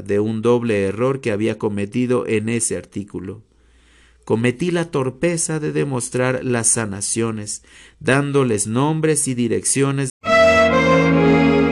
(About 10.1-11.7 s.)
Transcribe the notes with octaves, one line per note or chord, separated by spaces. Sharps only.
E2 E3 A#3 C#4 E5
C5
G#4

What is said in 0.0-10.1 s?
de un doble error que había cometido en ese artículo cometí la torpeza de demostrar las sanaciones, dándoles nombres y direcciones